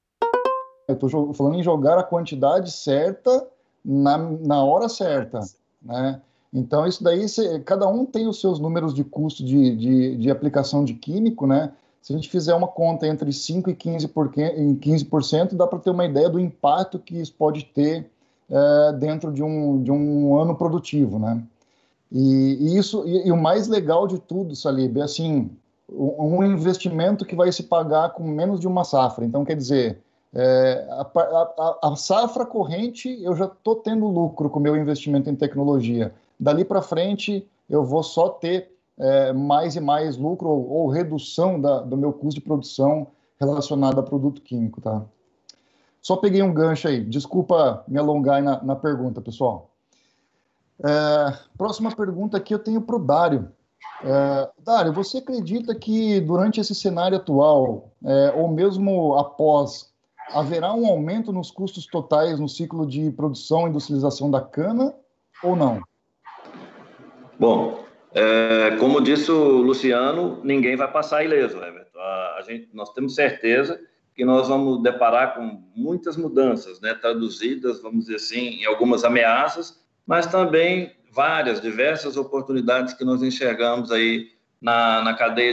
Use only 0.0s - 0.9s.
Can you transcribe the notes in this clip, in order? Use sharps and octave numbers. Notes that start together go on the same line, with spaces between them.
A#4
B4
C5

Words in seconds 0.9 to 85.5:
Eu estou falando em jogar a quantidade certa na, na hora certa, né? Então, isso daí, cê, cada um tem os seus números de custo de, de, de, aplicação de químico, né? Se a gente fizer uma conta entre 5% e 15%, em 15% dá para ter uma ideia do impacto que isso pode ter é, dentro de um, de um ano produtivo, né? E, e isso, e, e, o mais legal de tudo, Salib, é assim, um investimento que vai se pagar com menos de uma safra. Então, quer dizer, é, a, a, a, safra corrente eu já estou tendo lucro com o meu investimento em tecnologia. Dali para frente eu vou só ter é, mais e mais lucro ou, ou redução da, do meu custo de produção relacionado a produto químico, tá? Só peguei um gancho aí. Desculpa me alongar na, na pergunta, pessoal. É, próxima pergunta aqui eu tenho para o Dário. É, Dário, você acredita que durante esse cenário atual, é, ou mesmo após, haverá um aumento nos custos totais no ciclo de produção e industrialização da cana ou não? Bom, é, como disse o Luciano, ninguém vai passar ileso, Everton. A, a, gente, nós temos certeza que nós vamos deparar com muitas mudanças, né, traduzidas, vamos dizer assim, em algumas ameaças, mas também várias, diversas oportunidades que nós enxergamos aí na, na cadeia